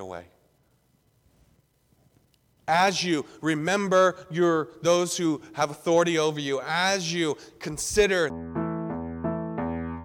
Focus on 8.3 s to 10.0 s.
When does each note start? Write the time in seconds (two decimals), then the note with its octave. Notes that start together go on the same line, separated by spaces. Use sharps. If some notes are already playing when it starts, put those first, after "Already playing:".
Already playing: E2
8.55 E3 A3 E4
8.90 E2
9.24 E3 A3 E4
9.58 E2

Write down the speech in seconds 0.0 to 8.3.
away. As you remember your, those who have authority over you, as you consider